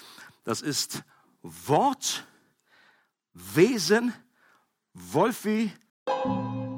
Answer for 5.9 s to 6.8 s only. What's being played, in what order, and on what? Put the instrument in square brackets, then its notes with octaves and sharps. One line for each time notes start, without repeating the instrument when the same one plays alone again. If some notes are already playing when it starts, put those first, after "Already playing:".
[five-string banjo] C5 G#5 B5
[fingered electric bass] A#2 G3 C4